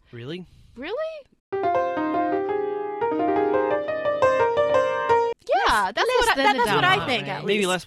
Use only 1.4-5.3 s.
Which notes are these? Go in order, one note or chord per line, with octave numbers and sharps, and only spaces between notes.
G4
F4
C5
D#4
F4
G4
G#4
A#4
D#4
F4
G4
G#4
C5
D5
D#5
D5
C5
A#4
D5
D5
C5
A#4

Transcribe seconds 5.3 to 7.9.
Yeah, that's less what I, that, that's what I think. Right? Maybe less.